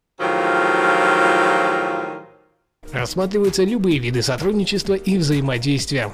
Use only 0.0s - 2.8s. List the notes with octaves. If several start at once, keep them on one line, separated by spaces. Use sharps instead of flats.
A2 D#3 F3 F#3 F4 G4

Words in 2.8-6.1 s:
Рассматриваются любые виды сотрудничества и взаимодействия.